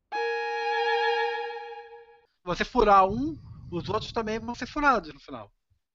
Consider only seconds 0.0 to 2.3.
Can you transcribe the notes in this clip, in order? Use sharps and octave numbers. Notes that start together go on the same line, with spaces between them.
A#4 G#5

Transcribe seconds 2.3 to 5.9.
Você furar um, os outros também vão ser furados no final.